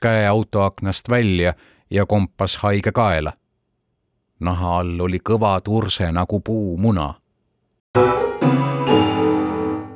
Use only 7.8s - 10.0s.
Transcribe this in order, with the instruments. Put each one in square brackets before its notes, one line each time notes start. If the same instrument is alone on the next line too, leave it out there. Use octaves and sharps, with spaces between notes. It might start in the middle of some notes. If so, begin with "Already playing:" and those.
[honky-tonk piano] C2 B3 F#4 B4 G#5 E6
G#4 A#4
C#3 E3 B3 C4
F1 G#2 B3 A4 G#5 F7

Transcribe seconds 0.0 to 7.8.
käe autoaknast välja ja kompas haige kaela. naha all oli kõva turse nagu puumuna.